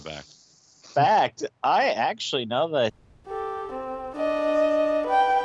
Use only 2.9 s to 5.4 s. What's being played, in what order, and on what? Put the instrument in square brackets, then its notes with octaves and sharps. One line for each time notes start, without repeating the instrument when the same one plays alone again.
[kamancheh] G4 A4
C4
D4 D#5
B4 G5